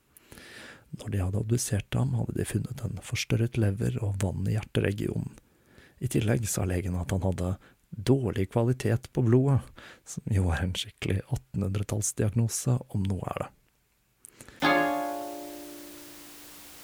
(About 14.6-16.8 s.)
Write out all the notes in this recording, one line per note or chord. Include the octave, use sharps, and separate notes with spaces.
D4 F4 G#4 C#5